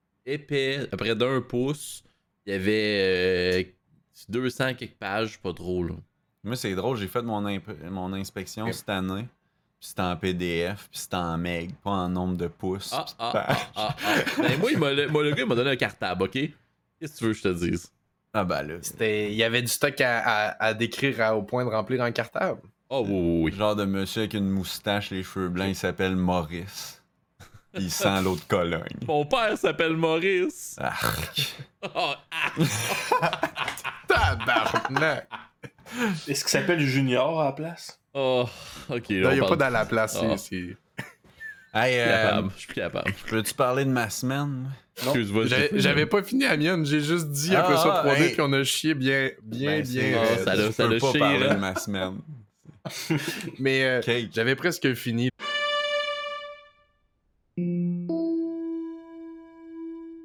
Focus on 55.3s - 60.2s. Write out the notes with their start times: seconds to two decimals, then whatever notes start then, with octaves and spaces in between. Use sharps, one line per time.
55.41 D5
57.58 F3
58.09 E4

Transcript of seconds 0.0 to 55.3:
épais, à près d'un pouce. Il y avait euh, 200 quelques pages, pas trop, là. Moi, c'est drôle, j'ai fait mon, imp- mon inspection cette année. Puis c'était en PDF, puis c'était en meg, pas en nombre de pouces. Ah, ah, ah, ah, ah. Ben, moi, il m'a- moi, le gars, il m'a donné un cartable, OK? Qu'est-ce que tu veux que je te dise? Ah, ben là. C'était, il y avait du stock à, à, à décrire à- au point de remplir un cartable. Oh, oui, oui, oui. Genre de monsieur avec une moustache, les cheveux blancs, il s'appelle Maurice. Il sent l'autre Cologne. Mon père s'appelle Maurice. Arc. Oh. Tabarnak! Est-ce qu'il s'appelle Junior à la place? Oh, ok. là, Non, on il n'y a pas dans la place. Ah. c'est- c'est- Hey, Je suis euh, capable, je suis plus capable. peux-tu parler de ma semaine? Excuse-moi. J'avais pas fini la mienne, j'ai juste dit après Ah, ça 3D, hey. puis on a chié bien, bien, Ben, bien. Ah, raide. ça l'a- je ça peux pas chié, parler là. de ma semaine. Mais euh, j'avais presque fini.